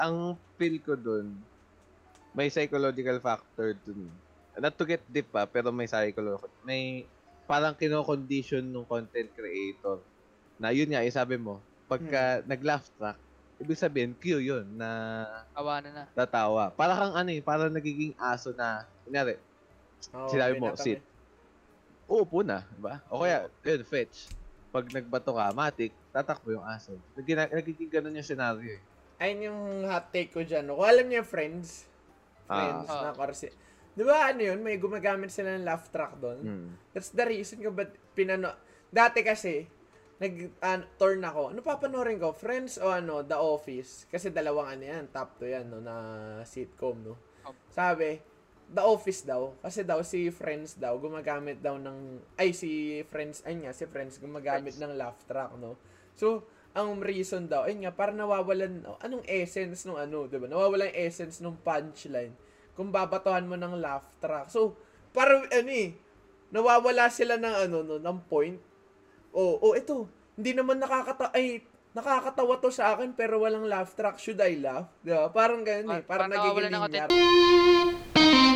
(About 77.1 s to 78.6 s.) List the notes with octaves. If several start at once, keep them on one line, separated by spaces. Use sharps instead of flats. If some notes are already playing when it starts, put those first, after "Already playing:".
Already playing: F4
D#4
C4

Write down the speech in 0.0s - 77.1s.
Ang feel ko doon, may psychological factor dun. Not to get deep pa, pero may psychological. May parang kino-condition ng content creator. Na yun nga, eh, sabi mo, pagka nag-laugh track, ibig sabihin, cue yun na Awanan na. tatawa. Para kang ano eh, parang nagiging aso na, kunyari, Oh, Sinabi mo, sit. uupo na, di ba? O kaya, yun, fetch. Pag nagbato ka, matik, tatakbo yung aso. Nagina- nagiging ganun yung scenario eh. Ayun yung hot take ko dyan. No? Kung alam niyo Friends, Friends Ah. na kasi, di ba ano yun, may gumagamit sila ng laugh track doon. Hmm. That's the reason ko ba't pinano... Dati kasi, nag uh, turn ako. Ano papanorin ko? Friends o ano, The Office? Kasi dalawang ano yan, top 2 yan, no, na sitcom, no? Oh. Sabi, The Office daw. Kasi daw, si Friends daw, gumagamit daw ng... Ay, si Friends, ay nga, si Friends gumagamit Friends. ng laugh track, no? So, ang reason daw, ayun nga, para nawawalan, anong essence nung ano, di ba? Nawawalan yung essence nung punchline kung babatuhan mo ng laugh track. So, para ano eh, nawawala sila ng ano, no, ng point. Oh, oh, ito, hindi naman nakakata ay nakakatawa to sa akin pero walang laugh track. Should I laugh? Di ba? Parang ganun eh. Parang nagiging nawawalan ng linear.